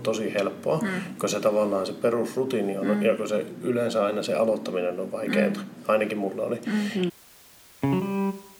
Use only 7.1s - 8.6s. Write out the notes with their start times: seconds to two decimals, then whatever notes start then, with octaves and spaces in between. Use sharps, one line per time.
7.83 C#3
7.93 F#3
8.02 G3